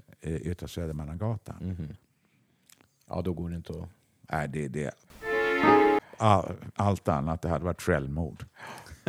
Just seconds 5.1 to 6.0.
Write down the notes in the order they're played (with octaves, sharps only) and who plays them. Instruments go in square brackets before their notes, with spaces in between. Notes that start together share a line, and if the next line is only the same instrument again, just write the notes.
[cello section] C#4 F4 A4
[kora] D#4 G#4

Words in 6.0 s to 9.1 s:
all, allt annat det hade varit självmord.